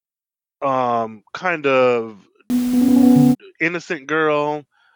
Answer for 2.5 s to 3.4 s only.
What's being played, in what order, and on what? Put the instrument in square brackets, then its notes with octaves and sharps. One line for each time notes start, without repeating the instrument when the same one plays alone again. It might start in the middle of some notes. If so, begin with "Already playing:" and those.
Already playing: [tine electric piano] B3
B3
C#4
B3
C#4
B3
D3